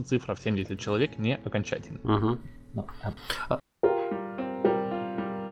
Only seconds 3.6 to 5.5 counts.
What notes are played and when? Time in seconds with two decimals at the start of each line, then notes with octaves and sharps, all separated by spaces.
3.83 F4 G4 A#4
4.11 G3
4.38 C4
4.64 G3 G4 A#4
4.91 F4
5.18 G3